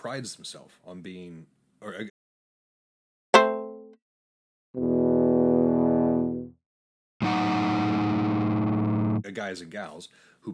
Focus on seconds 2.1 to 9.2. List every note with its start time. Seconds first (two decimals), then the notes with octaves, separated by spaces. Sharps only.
3.34 A3 C4 C5
4.77 E2 B2
7.22 A2 F#3 D#4 F#5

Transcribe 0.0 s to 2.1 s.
prides themselves on being, or uh,